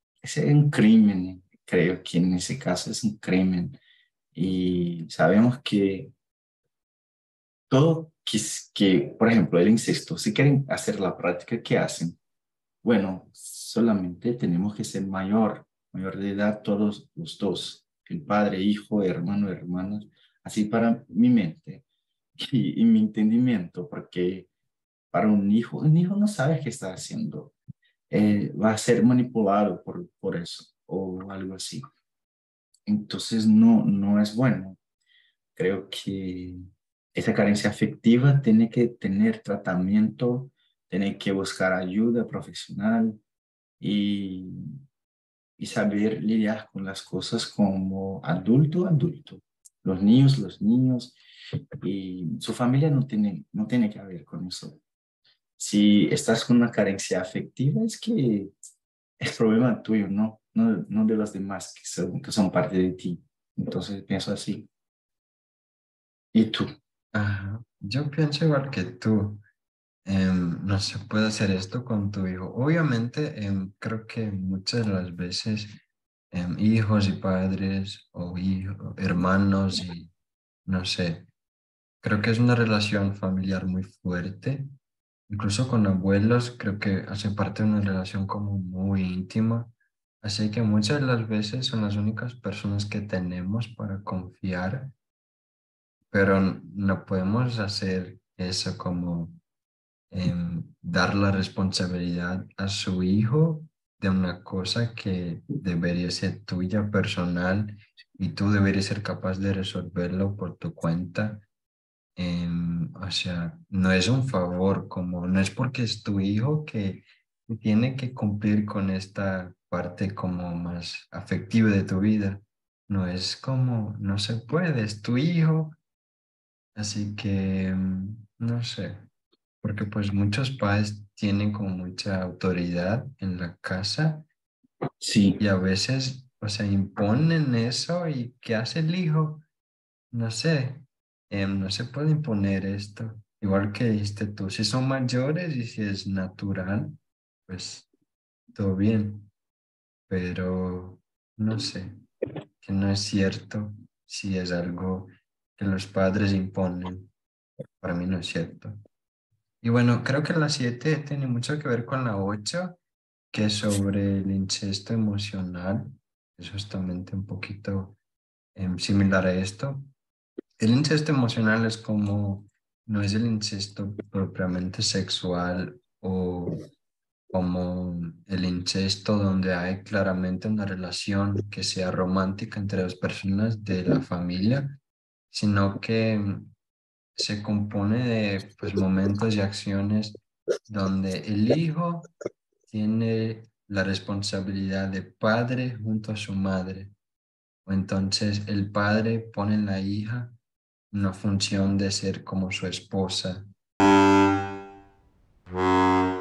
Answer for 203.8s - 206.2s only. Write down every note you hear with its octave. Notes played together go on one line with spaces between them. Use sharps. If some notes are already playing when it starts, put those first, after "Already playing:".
Already playing: G2
F#2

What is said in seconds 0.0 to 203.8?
es un crimen, creo que en ese caso es un crimen. Y sabemos que todo que, que, por ejemplo, el incesto, si quieren hacer la práctica, ¿qué hacen? Bueno, solamente tenemos que ser mayor, mayor de edad todos los dos el padre, hijo, hermano, hermanas, así para mi mente y, mi entendimiento, porque para un hijo, un hijo no sabe qué está haciendo, eh, va a ser manipulado por, por eso o algo así. Entonces no, no es bueno. Creo que esa carencia afectiva tiene que tener tratamiento, tiene que buscar ayuda profesional y y saber lidiar con las cosas como adulto, adulto. Los niños, los niños, y su familia no tiene, no tiene que ver con eso. Si estás con una carencia afectiva, es que es problema tuyo, no, no, no de los demás que son, que son parte de ti. Entonces pienso así. ¿Y tú? Yo pienso igual que tú. Em, no se puede hacer esto con tu hijo. Obviamente, em, creo que muchas de las veces em, hijos y padres o hermanos y no sé, creo que es una relación familiar muy fuerte. Incluso con abuelos creo que hace parte de una relación como muy íntima. Así que muchas de las veces son las únicas personas que tenemos para confiar pero no podemos hacer eso como em, dar la responsabilidad a su hijo de una cosa que debería ser tuya personal y tú deberías ser capaz de resolverlo por tu cuenta. O sea, no es un favor, como no es porque es tu hijo que tiene que cumplir con esta parte como más afectiva de tu vida. No es como, no se puede, es tu hijo. Así que, em, no sé, porque pues muchos padres tienen como mucha autoridad en la casa. Sí. Y a veces, o sea, imponen eso y ¿qué hace el hijo? No sé, em, no se puede imponer esto. Igual que dijiste tú, si son mayores y si es natural, pues todo bien. Pero no sé, que no es cierto si es algo que los padres imponen. Para mí no es cierto. Y bueno, creo que la 7 tiene mucho que ver con la 8, que es sobre el incesto emocional. Es justamente un poquito em, similar a esto. El incesto emocional es como, no es el incesto propiamente sexual o como el incesto donde hay claramente una relación que sea romántica entre las personas de la familia, sino que se compone de pues, momentos y acciones donde el hijo tiene la responsabilidad de padre junto a su madre. O entonces el padre pone en la hija una función de ser como su esposa,